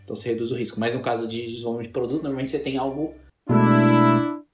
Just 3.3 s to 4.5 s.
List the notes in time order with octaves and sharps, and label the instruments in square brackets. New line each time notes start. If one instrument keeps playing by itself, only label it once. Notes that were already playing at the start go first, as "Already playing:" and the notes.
[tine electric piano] B2 G#3 A3 [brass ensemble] D4 E4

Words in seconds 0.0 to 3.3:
Então, você reduz o risco. Mas no caso de desenvolvimento de produto, normalmente você tem algo